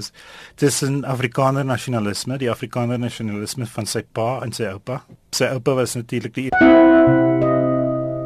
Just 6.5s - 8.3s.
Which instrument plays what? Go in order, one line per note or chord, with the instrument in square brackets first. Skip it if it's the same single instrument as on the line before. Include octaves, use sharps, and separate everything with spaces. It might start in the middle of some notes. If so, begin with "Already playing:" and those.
[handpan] F#5
C4 E4 E5
C3
D#5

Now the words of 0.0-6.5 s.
is tussen Afrikaner nasionalisme, die Afrikaner nasionalisme van sy pa en sy oupa. Sy oupa was natuurlik die